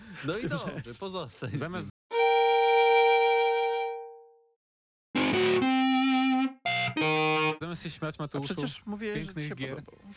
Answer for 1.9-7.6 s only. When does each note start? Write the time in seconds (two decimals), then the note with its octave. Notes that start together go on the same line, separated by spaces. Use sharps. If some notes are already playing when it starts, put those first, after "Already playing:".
2.11 A#4 G5
5.15 C4 D#4
5.33 A2 F#4
5.62 C4
6.66 B1 F5
6.97 D#4 A#4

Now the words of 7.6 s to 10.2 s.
zamiast się śmiać A Mateuszu, przecież mówię, że pięknych się gier. podobał.